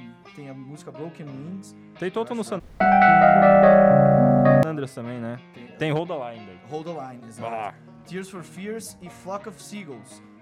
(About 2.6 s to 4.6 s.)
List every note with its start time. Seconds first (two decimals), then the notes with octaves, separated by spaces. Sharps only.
2.80 G3 E5 F#5
2.92 G5
3.01 E5 F#5
3.08 E3
3.21 D#5 F5
3.35 G3
3.42 D5 E5
3.63 G3 C#5 D#5
3.90 C#3
4.18 B3
4.45 C#3 C#5 D#5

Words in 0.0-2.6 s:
tem a música Broken Wings. Tem Toto no San.